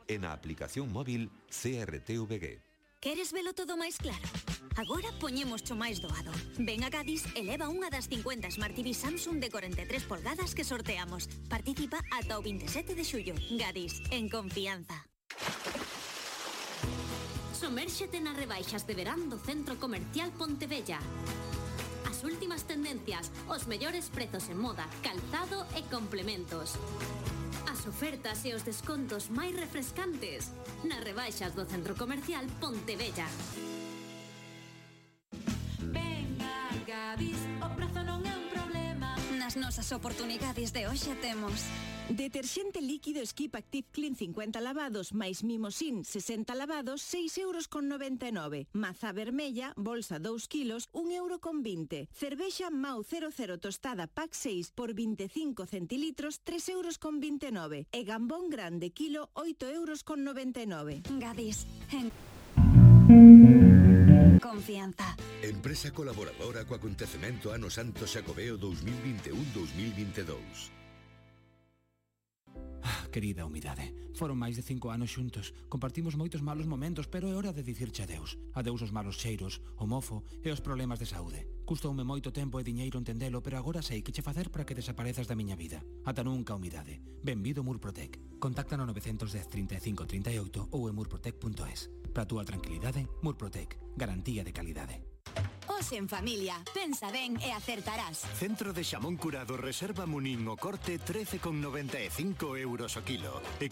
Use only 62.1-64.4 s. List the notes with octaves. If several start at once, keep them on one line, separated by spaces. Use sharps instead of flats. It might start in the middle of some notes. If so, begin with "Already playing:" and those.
F1
A#1
A#3
B2
F#2
F#2
D3
F2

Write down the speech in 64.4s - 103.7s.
confianza. Empresa colaboradora co acontecemento Ano Santo Xacobeo 2021-2022. Ah, querida humidade, foron máis de cinco anos xuntos, compartimos moitos malos momentos, pero é hora de dicirche adeus. Adeus os malos cheiros, o mofo e os problemas de saúde. Custoume moito tempo e diñeiro entendelo, pero agora sei que che facer para que desaparezas da miña vida. Ata nunca, humidade. Benvido Murprotec. Contacta no 910 35 38 ou en murprotec.es. Para a túa tranquilidade, Murprotec. Garantía de calidade. Os en familia, pensa ben e acertarás. Centro de xamón curado Reserva Munín o corte 13,95 euros o kilo. E